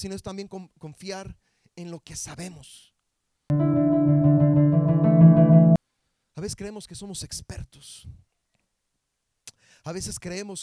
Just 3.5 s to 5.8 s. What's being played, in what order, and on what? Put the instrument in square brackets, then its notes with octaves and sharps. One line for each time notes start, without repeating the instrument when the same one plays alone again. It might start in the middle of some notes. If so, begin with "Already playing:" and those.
Already playing: [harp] D3
E4
D3
E4
D3
D3
D3
D3
E3
E3
A3
E3
E3
E3